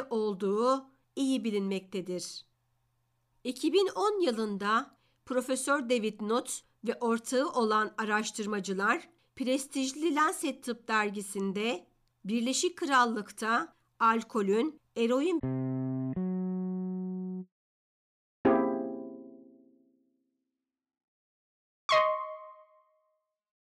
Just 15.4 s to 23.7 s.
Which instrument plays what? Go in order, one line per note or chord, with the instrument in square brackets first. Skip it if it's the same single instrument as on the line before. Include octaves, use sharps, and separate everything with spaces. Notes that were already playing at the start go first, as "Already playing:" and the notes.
[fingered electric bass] C3
F#3
[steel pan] A#3 C4 C#4 E4 G4 G#4
[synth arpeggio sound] D#5 C6 C#6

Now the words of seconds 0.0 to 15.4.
olduğu iyi bilinmektedir. 2010 yılında Profesör David Nutt ve ortağı olan araştırmacılar prestijli Lancet Tıp dergisinde Birleşik Krallık'ta alkolün eroin